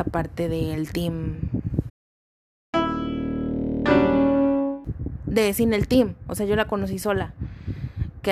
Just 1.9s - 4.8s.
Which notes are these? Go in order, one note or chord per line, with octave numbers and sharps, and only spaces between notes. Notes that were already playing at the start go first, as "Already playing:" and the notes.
D#1 E4
F#3 G3 C#4 D4